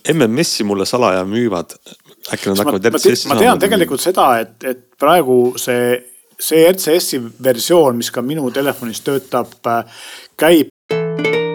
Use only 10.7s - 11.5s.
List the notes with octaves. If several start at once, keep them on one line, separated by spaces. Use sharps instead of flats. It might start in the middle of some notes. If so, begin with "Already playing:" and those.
E3 A4
D4
A4
A#4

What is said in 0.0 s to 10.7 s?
MMS-i mulle salaja müüvad, äkki nad hakkavad RCS-i. ma tean tegelikult seda, et, et praegu see, see RCS-i versioon, mis ka minu telefonis töötab, käib